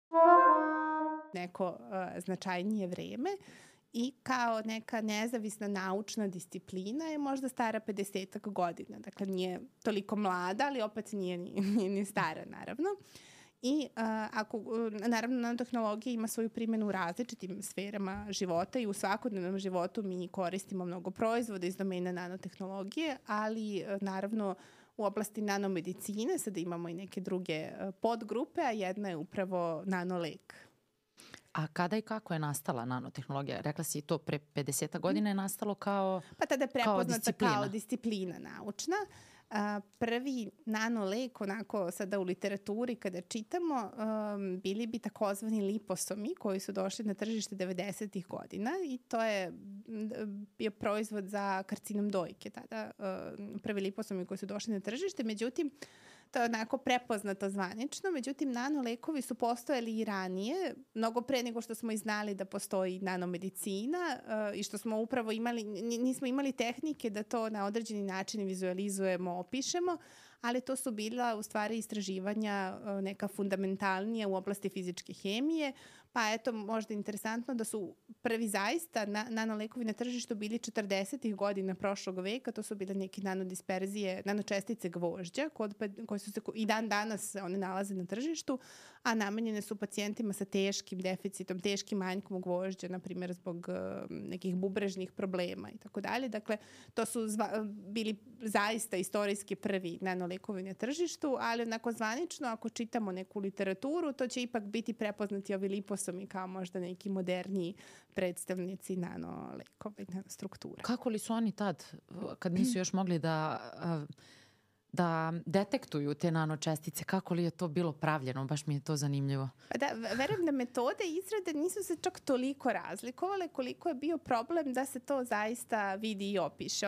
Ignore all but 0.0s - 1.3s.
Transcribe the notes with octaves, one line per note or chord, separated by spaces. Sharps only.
E4
F4
C5
D#4